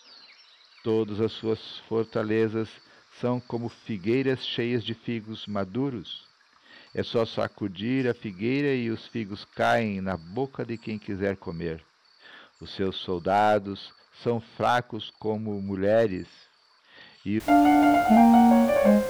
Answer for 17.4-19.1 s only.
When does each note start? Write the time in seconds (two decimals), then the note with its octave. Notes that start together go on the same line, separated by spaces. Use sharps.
17.48 D4 F5
17.65 F#5
17.83 F5
17.94 F5
18.05 A3 F#5
18.17 A#3 G5
18.34 F#5
18.51 C#5
18.68 D5
18.76 C#5
18.85 G#3 C5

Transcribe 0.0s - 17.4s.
Todas as suas fortalezas são como figueiras cheias de figos maduros. É só sacudir a figueira e os figos caem na boca de quem quiser comer. Os seus soldados são fracos como mulheres, e